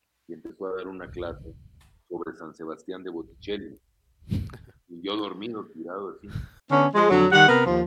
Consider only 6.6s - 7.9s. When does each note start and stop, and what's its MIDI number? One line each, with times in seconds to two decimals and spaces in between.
6.71 6.87 50
6.71 6.87 59
6.71 6.87 61
6.94 7.09 53
6.94 7.09 56
7.10 7.25 41
7.10 7.25 50
7.10 7.25 54
7.32 7.48 51
7.32 7.48 55
7.32 7.48 78
7.49 7.66 48
7.49 7.66 59
7.49 7.66 70
7.66 7.82 39
7.66 7.82 53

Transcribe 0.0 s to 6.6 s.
Y empezó a dar una clase sobre San Sebastián de Botticelli. Y yo dormido, tirado así.